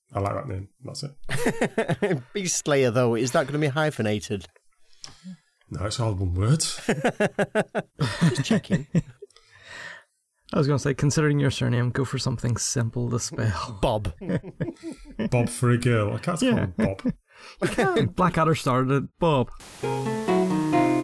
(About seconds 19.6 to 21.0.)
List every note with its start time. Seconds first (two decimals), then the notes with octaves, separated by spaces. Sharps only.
19.83 C3 G#4 A#4
20.06 A3
20.28 F#3 E4 F#4
20.50 D#3
20.72 C3 D#4 F4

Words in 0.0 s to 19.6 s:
I like that name. That's it. Beast Slayer, though, is that going to be hyphenated? No, it's all one word. Just checking. I was going to say, considering your surname, go for something simple to spell. Bob. Bob for a girl. I can't call him Bob. Blackadder started it, Bob.